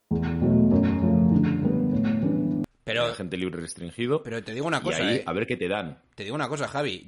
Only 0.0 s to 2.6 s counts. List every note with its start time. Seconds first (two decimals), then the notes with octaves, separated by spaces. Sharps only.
0.11 E2
0.41 B2 F#3 A3
0.71 F#2
1.02 C#3 F3 A3
1.32 D3
1.62 G3 B3
1.92 A2
2.22 E3 G3 B3 D4